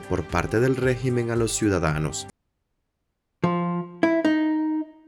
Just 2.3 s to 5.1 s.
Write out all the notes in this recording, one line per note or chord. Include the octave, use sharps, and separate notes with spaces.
F3
E4
D#4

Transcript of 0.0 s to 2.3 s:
por parte del régimen a los ciudadanos.